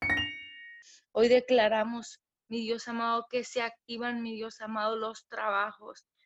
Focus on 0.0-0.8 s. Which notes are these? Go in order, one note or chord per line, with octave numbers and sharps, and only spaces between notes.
C#7
A#6
F7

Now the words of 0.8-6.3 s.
Hoy declaramos, mi Dios amado, que se activan, mi Dios amado, los trabajos,